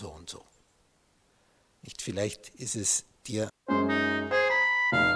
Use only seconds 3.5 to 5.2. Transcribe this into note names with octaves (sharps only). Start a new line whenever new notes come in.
F#2 G#3 C#4 C5
D#4
G#4 C5
A#5 B5
F1 F5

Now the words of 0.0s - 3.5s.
so und so. Nicht, vielleicht ist es dir